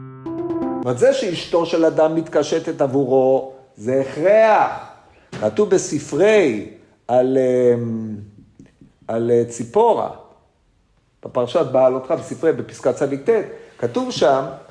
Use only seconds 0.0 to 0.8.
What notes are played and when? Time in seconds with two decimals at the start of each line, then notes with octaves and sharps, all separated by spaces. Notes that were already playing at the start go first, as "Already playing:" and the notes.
Already playing: C3
0.26 E4
0.38 F4
0.50 E4
0.62 C4